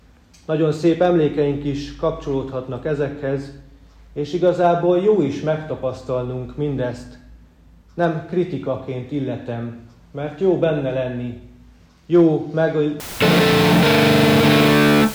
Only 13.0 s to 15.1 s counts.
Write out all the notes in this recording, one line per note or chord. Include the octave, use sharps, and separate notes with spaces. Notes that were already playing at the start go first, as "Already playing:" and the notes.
D3 F3 A3 A4
A#4
A4
D3 A3 A#4
D3 A3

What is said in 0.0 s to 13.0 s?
Nagyon szép emlékeink is kapcsolódhatnak ezekhez, és igazából jó is megtapasztalnunk mindezt. Nem kritikaként illetem, mert jó benne lenni, jó meg,